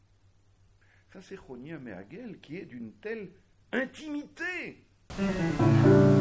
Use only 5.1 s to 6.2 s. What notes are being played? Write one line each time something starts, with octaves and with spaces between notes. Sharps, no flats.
G3
F#3
E3
D3
A2 C#3
G3 D4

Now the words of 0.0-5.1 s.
Ça, c'est Chonia Meagel qui est d'une telle intimité